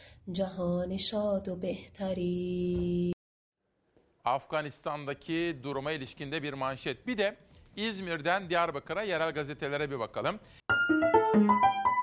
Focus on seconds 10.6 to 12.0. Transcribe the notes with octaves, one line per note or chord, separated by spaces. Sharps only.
F6
D#4
E5
A4
G#3
B5
G5
B5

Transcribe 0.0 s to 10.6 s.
جهان شاد و بهتری Afganistan'daki duruma ilişkinde bir manşet. Bir de İzmir'den Diyarbakır'a yerel gazetelere bir bakalım.